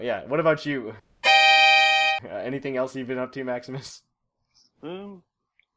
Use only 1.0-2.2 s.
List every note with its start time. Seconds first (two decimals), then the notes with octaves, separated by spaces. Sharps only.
1.24 D#5 G5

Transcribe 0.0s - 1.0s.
Yeah, what about you?